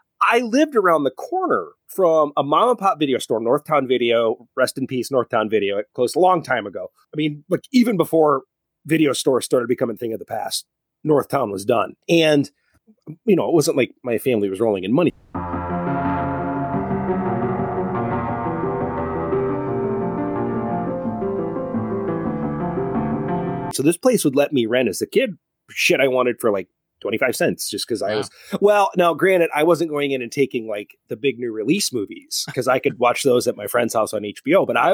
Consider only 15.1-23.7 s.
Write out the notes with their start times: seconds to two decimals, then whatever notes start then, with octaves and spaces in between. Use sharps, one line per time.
15.35 F2
15.53 F2
15.70 F3
15.87 C#3
16.05 F2
16.21 F2
16.39 F3
16.56 C#3
16.73 C2
16.90 C2
17.08 F#3
17.25 A#2
17.42 C2
17.59 C2
17.77 F#3
17.95 A#2
18.11 E2
18.28 E2
18.45 E3
18.63 C3
18.80 E2
18.97 E2
19.15 E3
19.32 C3
19.49 D4
19.67 A#2
19.84 A3
20.01 F3
20.18 D4
20.35 A#2
20.53 A3
20.70 F3
20.87 C4
21.05 A2
21.21 G3
21.38 E3
21.56 C4
21.74 A2
21.91 G3
22.08 E3
22.25 D2
22.43 D2
22.60 F3
22.77 C3
22.95 D2
23.12 D2
23.28 F3
23.46 C3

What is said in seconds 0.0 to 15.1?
I lived around the corner from a mom and pop video store, Northtown Video. Rest in peace, Northtown Video. It closed a long time ago. I mean, like even before video stores started becoming a thing of the past, Northtown was done. And you know, it wasn't like my family was rolling in money.